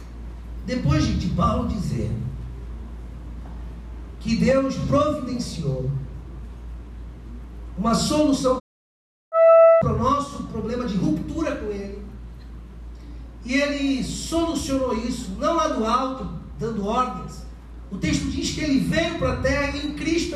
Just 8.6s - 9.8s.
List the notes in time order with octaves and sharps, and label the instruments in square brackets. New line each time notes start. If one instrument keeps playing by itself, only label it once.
[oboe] E5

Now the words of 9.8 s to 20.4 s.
para o nosso problema de ruptura com Ele, e Ele solucionou isso, não lá do alto, dando ordens. O texto diz que Ele veio para a terra e em Cristo